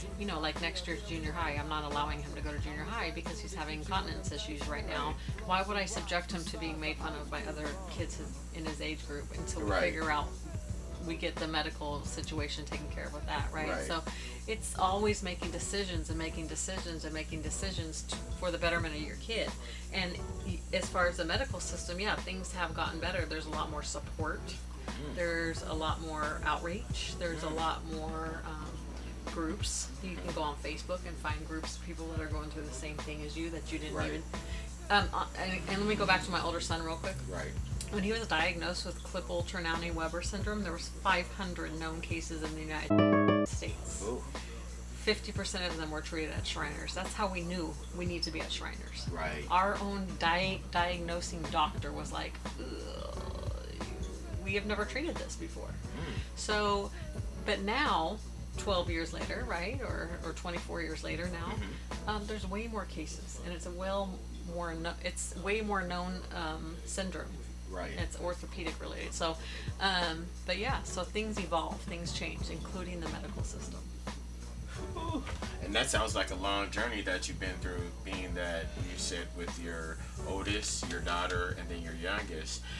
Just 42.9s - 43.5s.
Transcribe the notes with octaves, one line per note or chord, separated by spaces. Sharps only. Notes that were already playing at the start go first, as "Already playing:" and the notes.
Already playing: G#2 G#3 E5
D5
C#5
D5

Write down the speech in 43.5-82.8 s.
States. Ooh. 50% of them were treated at Shriners. That's how we knew we need to be at Shriners. Right. Our own di- diagnosing doctor was like, we have never treated this before. So, but now, 12 years later, right, or, or 24 years later now, um, there's way more cases, and it's a well more no- it's way more known um, syndrome. Right. It's orthopedic related. So, um, but yeah, so things evolve, things change, including the medical system. And that sounds like a long journey that you've been through, being that you said with your oldest, your daughter, and then your youngest.